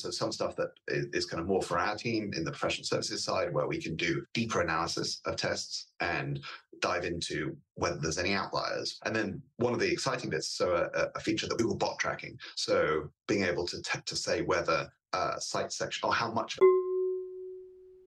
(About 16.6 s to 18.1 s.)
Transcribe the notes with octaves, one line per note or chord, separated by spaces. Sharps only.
F#4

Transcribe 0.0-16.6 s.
So some stuff that is, kind of more for our team in the professional services side, where we can do deeper analysis of tests and dive into whether there's any outliers. And then one of the exciting bits, so a, a feature that Google bot tracking. So being able to t- to say whether a site section or how much of